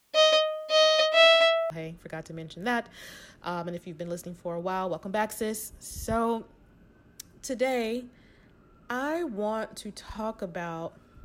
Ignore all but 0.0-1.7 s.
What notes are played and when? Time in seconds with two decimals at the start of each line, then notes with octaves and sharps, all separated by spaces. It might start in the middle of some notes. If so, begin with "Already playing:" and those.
0.15 D#5
0.71 D#5
1.13 E5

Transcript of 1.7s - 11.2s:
hey, forgot to mention that. Um, and if you've been listening for a while, welcome back, sis. So today, I want to talk about.